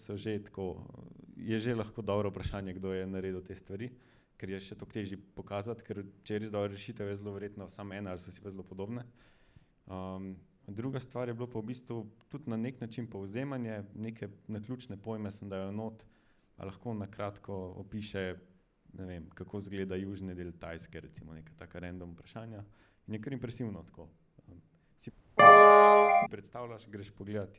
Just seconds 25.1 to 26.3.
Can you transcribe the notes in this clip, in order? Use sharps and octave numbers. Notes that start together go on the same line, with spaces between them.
G#3 D5 F5 G5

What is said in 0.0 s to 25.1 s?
so že tako, je že lahko dobro vprašanje, kdo je naredil te stvari ker je še toliko težje pokazati, ker če je res dobra rešitev, je zelo verjetno samo ena ali so si pa zelo podobne. Um, druga stvar je bilo pa v bistvu tudi na nek način povzemanje neke naključne pojme, sem da jo not, a lahko na kratko opiše, ne vem, kako izgleda južni del Tajske, recimo neka taka random vprašanja. In je kar impresivno tako. Um, si